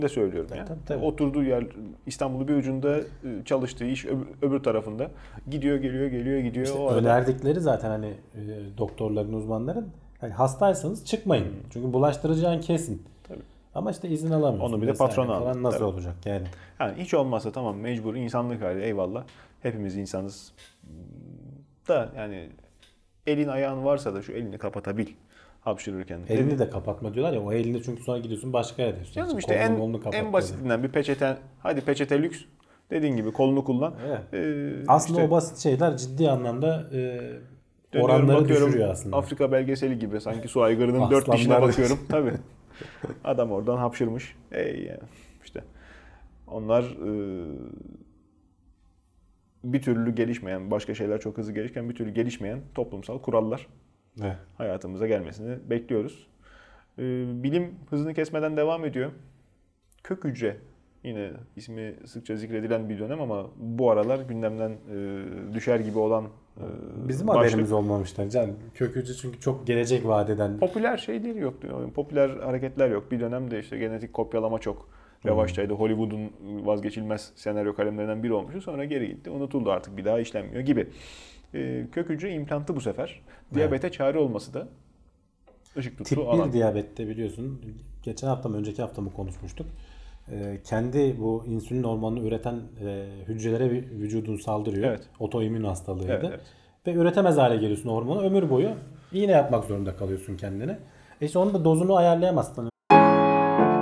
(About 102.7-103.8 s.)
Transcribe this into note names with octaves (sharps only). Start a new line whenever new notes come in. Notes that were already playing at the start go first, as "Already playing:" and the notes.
G#2 E3 G#3 C#4 G#5
D3 F3 A3